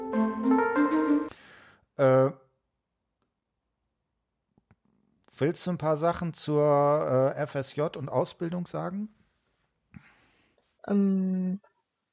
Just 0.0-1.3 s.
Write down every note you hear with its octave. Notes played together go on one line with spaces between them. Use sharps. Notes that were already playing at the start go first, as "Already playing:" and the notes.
Already playing: C4 G4 A4
A3 C5
C4 A#4
A4
A#4
D4 C5
C5
D#4
A#4
D4